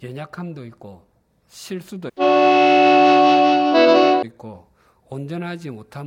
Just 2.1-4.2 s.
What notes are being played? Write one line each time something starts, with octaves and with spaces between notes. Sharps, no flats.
D4 F#4
B3 E4
E4
D4 F#4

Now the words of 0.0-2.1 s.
연약함도 있고 실수도